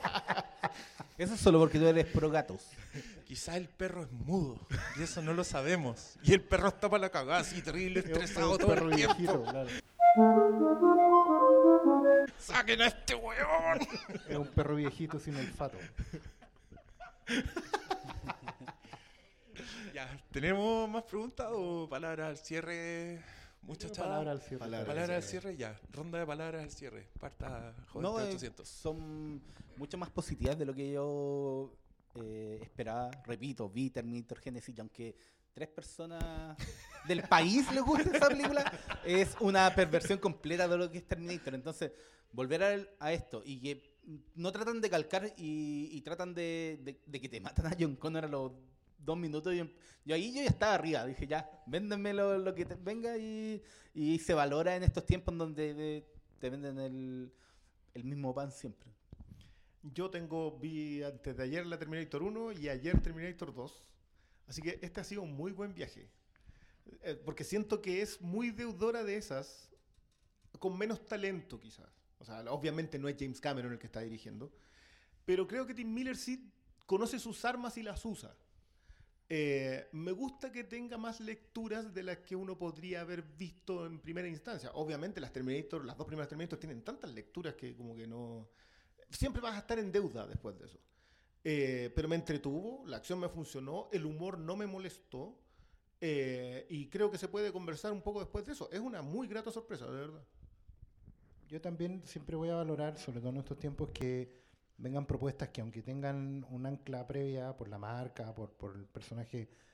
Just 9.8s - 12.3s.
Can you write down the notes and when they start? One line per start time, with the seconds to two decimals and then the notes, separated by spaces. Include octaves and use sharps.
10.00 F5
10.16 A3
10.35 G#4
10.59 D#4
10.80 F4
10.97 F5
11.11 C6
11.28 D#4
11.40 C5
11.62 E4
11.84 C#4
12.03 C#5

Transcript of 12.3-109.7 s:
¡Saquen a este weón! Es un perro viejito sin olfato. Ya, ¿tenemos más preguntas o palabras al cierre? Muchachada. Palabra al cierre. Palabras, Palabras al al cierre, ya. Ronda de palabras al cierre. Parta, joven No, eh, 800. son mucho más positivas de lo que yo eh, esperaba. Repito, vi Terminator Genesis y aunque tres personas del país les guste esa película, es una perversión completa de lo que es Terminator. Entonces, volver a, a esto y que no tratan de calcar y, y tratan de, que te matan a John Connor a los dos minutos. Yo, yo ahí yo ya estaba arriba. Dije, ya, véndanme lo, que te- venga y, y se valora en estos tiempos donde de- te venden el, el mismo pan siempre. Yo tengo, vi antes de ayer la Terminator 1 y ayer Terminator 2. Así que este ha sido un muy buen viaje. Eh, porque siento que es muy deudora de esas, con menos talento quizás. O sea, obviamente no es James Cameron el que está dirigiendo. Pero creo que Tim Miller sí conoce sus armas y las usa. Eh, me gusta que tenga más lecturas de las que uno podría haber visto en primera instancia. Obviamente las Terminator, las dos primeras Terminator tienen tantas lecturas que como que no... Siempre vas a estar en deuda después de eso. Eh, pero me entretuvo, la acción me funcionó, el humor no me molestó eh, y creo que se puede conversar un poco después de eso. Es una muy grata sorpresa, de verdad. Yo también siempre voy a valorar, sobre todo en estos tiempos, que vengan propuestas que aunque tengan un ancla previa por la marca, por, por el personaje